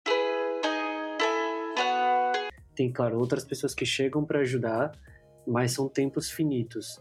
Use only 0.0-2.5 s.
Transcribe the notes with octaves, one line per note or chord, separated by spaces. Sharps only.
E4 G#4 B4
D#4 G#4 D#5 G#5
E4 A4 E5 G#5
B3 F#4 C#5 F#5
G#4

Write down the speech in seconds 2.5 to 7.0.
Tem, claro, outras pessoas que chegam para ajudar, mas são tempos finitos.